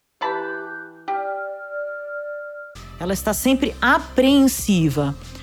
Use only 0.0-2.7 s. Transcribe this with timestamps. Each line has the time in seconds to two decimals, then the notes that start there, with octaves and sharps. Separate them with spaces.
0.21 E3 G4 A5 B5 F#6 G6
1.08 G4 D5 F6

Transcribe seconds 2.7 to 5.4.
Ela está sempre apreensiva.